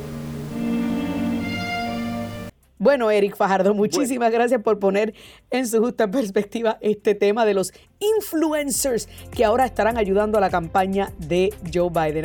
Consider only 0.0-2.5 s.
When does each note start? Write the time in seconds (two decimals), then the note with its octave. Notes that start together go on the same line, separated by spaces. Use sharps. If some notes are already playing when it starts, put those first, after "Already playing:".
Already playing: D#2 D3 G#3
0.49 F#2 F3 A#3 D4
1.42 G#2 F#3 A#3 F5
1.88 D5